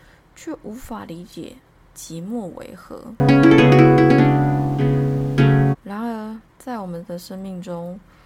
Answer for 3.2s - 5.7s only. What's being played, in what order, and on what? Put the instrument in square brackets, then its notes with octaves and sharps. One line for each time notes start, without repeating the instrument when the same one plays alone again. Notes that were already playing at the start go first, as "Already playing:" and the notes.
Already playing: [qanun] C#3 G#3 B3
C#4
E4
A4
C#3 G#3 B3 G#4
F#4
E4
E4
C#4
C#3 G#3 B3 D4
C#3 G#3 B3
C#3 F#3 A3 C#4